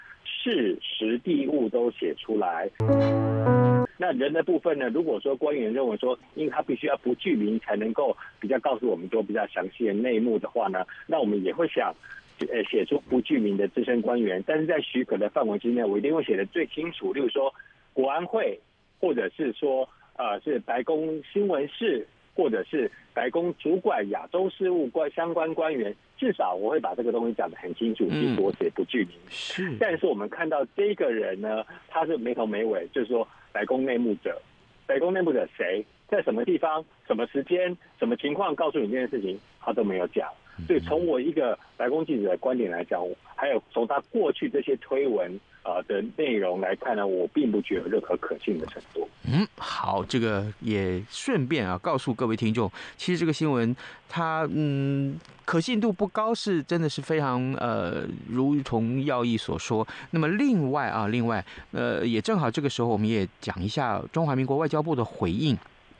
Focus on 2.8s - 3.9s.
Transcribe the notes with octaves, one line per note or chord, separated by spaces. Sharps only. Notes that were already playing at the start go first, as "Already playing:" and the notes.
Already playing: A2
C#4
B2 B3